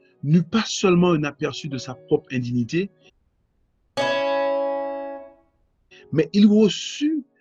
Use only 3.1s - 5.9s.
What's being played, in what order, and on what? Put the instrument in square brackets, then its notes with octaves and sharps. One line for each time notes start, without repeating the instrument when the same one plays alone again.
[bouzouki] C#4 D#4 E4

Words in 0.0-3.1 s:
n'eut pas seulement un aperçu de sa propre indignité,